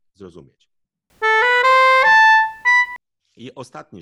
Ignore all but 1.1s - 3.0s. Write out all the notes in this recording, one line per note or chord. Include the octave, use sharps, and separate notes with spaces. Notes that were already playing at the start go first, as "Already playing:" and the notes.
A4
B4
C5
A5
B5